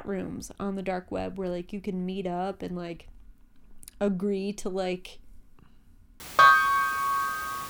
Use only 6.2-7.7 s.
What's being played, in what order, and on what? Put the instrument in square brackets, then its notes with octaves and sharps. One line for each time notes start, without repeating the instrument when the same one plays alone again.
[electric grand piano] C#6 D#6 G6